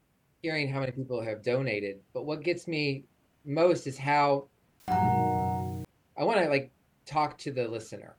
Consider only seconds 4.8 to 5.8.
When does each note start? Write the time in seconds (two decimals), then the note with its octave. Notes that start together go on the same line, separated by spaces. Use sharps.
4.88 G2 A#2 F3 F#3 F#5 A#5
5.02 B2 D#3 F#3 G#3
5.32 F#2 C#3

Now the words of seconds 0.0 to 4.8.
hearing how many people have donated. But what gets me most is how